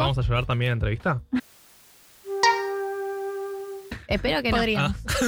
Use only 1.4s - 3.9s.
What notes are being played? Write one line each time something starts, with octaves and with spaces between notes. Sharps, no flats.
G4
A#4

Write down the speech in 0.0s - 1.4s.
¿Vamos a llorar también en entrevista?